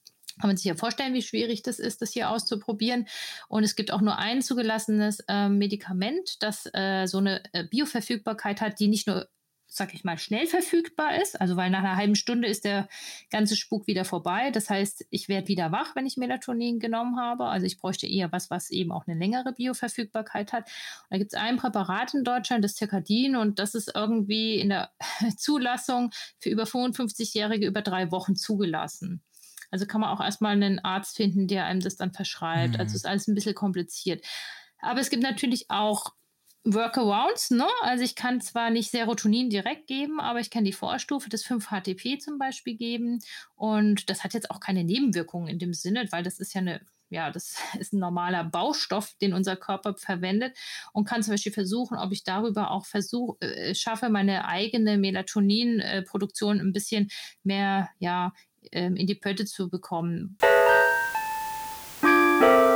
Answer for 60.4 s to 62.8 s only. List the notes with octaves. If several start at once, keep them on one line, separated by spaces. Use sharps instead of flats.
G#4 B4 C#5 E5 A5 A#6
A#5 G6
A5
D4 F4 D6 G#6 D7
C4 A4 A#4 C5 E5 D6